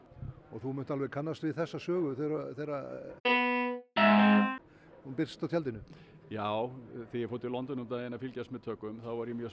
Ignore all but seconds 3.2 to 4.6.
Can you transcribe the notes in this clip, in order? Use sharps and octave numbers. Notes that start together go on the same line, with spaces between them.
B3
G#2 E5
C4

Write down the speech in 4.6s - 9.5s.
hún byrst á tjaldinu. Já, þegar ég fótt í London um daginn að fylgjast með tökum þá var ég mjög